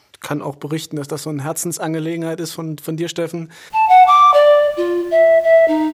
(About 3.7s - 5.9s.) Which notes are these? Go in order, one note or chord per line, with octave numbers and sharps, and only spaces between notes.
A5
F#5
D6
D5
F4
E5
E5
D#4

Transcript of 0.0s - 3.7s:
kann auch berichten, dass das so eine Herzensangelegenheit ist von, von dir, Steffen.